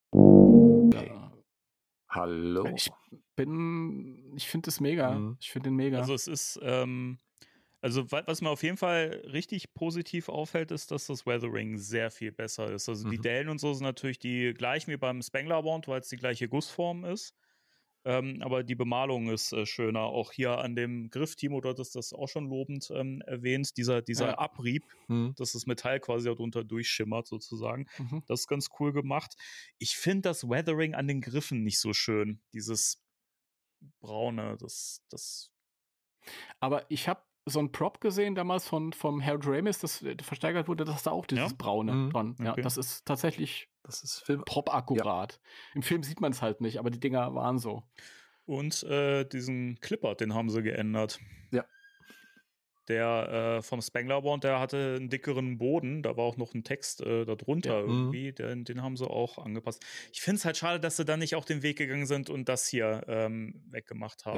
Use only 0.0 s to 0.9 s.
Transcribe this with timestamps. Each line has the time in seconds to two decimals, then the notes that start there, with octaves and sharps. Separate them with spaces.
0.14 G1
0.48 A#3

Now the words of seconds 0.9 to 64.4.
okay. Hallo. Ich bin, ich finde es mega. Mhm. Ich finde den mega. Also es ist, ähm, also was mir auf jeden Fall richtig positiv auffällt, ist, dass das Weathering sehr viel besser ist. Also mhm. die Dellen und so sind natürlich die gleichen wie beim Spangler Bond, weil es die gleiche Gussform ist. Ähm, aber die Bemalung ist äh, schöner. Auch hier an dem Griff, Timo, dort ist das auch schon lobend ähm, erwähnt. Dieser, dieser ja. Abrieb, mhm. dass das Metall quasi darunter durchschimmert, sozusagen. Mhm. Das ist ganz cool gemacht. Ich finde das Weathering an den Griffen nicht so schön. Dieses braune, das, das. Aber ich habe so ein Prop gesehen damals von vom Harold Ramis, das versteigert wurde, dass da auch dieses ja? Braune mhm. dran. Ja, okay. das ist tatsächlich das ist Film Prop akkurat. Ja. Im Film sieht man es halt nicht, aber die Dinger waren so. Und äh, diesen Clipper, den haben sie geändert. Ja. Der äh, vom Spangler Bond, der hatte einen dickeren Boden, da war auch noch ein Text äh, darunter ja. irgendwie, den, den haben sie auch angepasst. Ich finde es halt schade, dass sie dann nicht auch den Weg gegangen sind und das hier ähm, weggemacht haben.